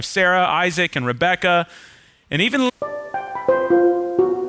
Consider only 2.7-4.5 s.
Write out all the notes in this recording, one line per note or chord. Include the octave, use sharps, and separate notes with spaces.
D5
G5
B5
C5
F4
F#4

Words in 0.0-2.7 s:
Sarah, Isaac and Rebekah, and even